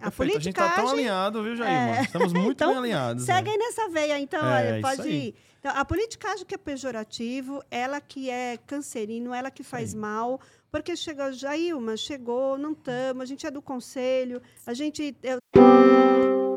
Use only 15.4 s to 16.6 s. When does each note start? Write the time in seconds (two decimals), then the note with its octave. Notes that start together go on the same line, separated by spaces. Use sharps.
15.56 B3 C4 G4